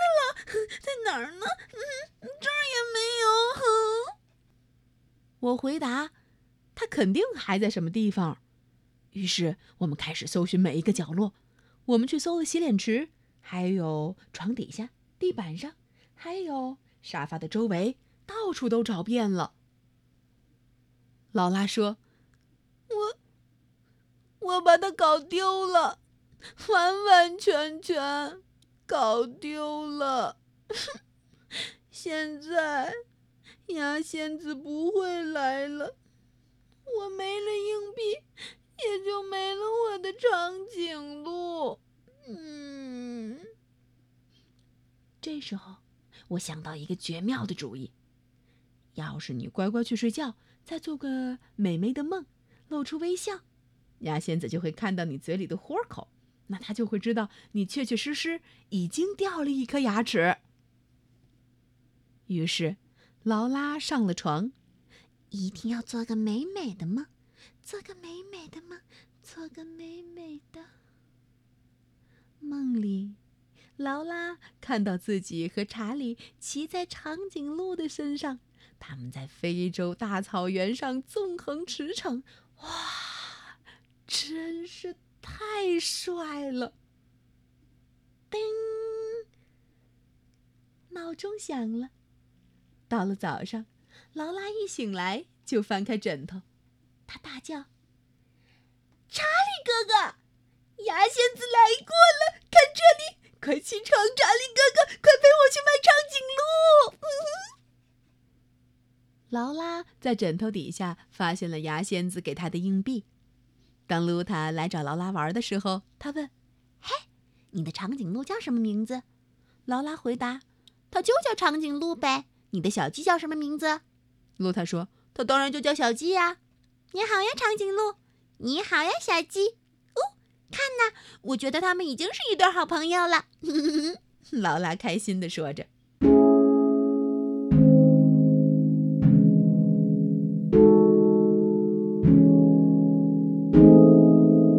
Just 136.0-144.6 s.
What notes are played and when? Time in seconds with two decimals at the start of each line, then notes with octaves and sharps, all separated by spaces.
136.01 A3 C#4 E4 G#4
137.51 D#3 G#3 C4
139.02 C#3 E3 G#3
140.53 G#3 D#4 F#4 A4
142.03 C#3 E3 G#3 C#4
143.53 E3 A3 C4 D#4 G#4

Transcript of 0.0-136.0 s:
了，在哪儿呢？嗯，这儿也没有。”我回答：“他肯定还在什么地方。”于是我们开始搜寻每一个角落。我们去搜了洗脸池，还有床底下、地板上，还有沙发的周围，到处都找遍了。劳拉说：“我，我把它搞丢了，完完全全搞丢了。现在。”牙仙子不会来了，我没了硬币，也就没了我的长颈鹿。嗯，这时候我想到一个绝妙的主意：要是你乖乖去睡觉，再做个美美的梦，露出微笑，牙仙子就会看到你嘴里的豁口，那他就会知道你确确实实已经掉了一颗牙齿。于是。劳拉上了床，一定要做个美美的梦，做个美美的梦，做个美美的梦里，劳拉看到自己和查理骑在长颈鹿的身上，他们在非洲大草原上纵横驰骋，哇，真是太帅了！叮，闹钟响了。到了早上，劳拉一醒来就翻开枕头，她大叫：“查理哥哥，牙仙子来过了！看这里，快起床，查理哥哥，快陪我去买长颈鹿！”嗯劳拉在枕头底下发现了牙仙子给她的硬币。当露塔来找劳拉玩的时候，他问：“嘿，你的长颈鹿叫什么名字？”劳拉回答：“它就叫长颈鹿呗。”你的小鸡叫什么名字？露塔说：“它当然就叫小鸡呀。”你好呀，长颈鹿。你好呀，小鸡。哦，看呐，我觉得他们已经是一对好朋友了。劳拉开心地说着。